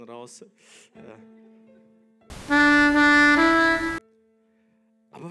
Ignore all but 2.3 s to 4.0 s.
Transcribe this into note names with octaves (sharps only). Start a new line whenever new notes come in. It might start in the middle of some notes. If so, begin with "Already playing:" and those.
D4
D4
E4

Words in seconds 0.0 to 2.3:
raus. Ja.